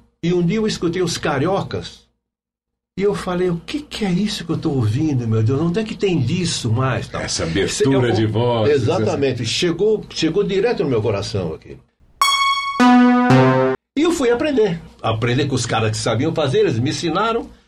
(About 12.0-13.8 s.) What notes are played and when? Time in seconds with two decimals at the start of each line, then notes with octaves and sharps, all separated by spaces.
12.22 C#6
12.80 B3
13.30 C3